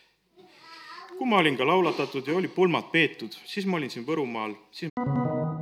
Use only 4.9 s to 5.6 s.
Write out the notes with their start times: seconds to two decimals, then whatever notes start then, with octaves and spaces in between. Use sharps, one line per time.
4.97 B3
5.06 C#3
5.16 B3
5.25 D#3